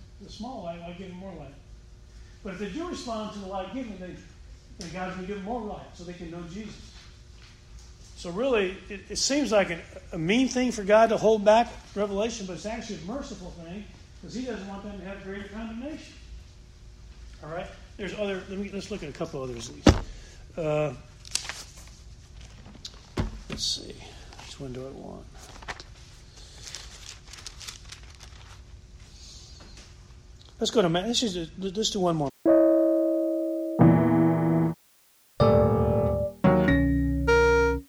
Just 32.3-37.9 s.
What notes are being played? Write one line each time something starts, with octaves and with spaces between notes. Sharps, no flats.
E4 C#5 D#5
E2 A#2 E3
D#1 D2 G#2 A3 D5
D#2 F#3
C2 B2 D#3 C#4 A#6
A#4